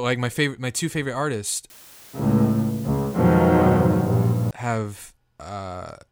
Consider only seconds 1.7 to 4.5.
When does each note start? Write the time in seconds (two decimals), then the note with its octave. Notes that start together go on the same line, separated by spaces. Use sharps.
2.14 C#2 A2
2.83 C#2
3.15 F2 G#2 B2 D#3 F3 F#3
4.02 A#1 G2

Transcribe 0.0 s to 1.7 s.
like my favorite my two favorite artists